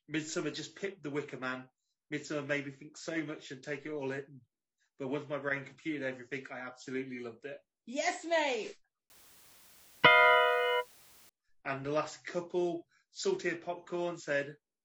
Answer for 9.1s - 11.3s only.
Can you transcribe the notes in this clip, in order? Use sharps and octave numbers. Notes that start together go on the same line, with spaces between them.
B4 D#5 F5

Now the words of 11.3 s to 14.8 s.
And the last couple, Salted Popcorn said,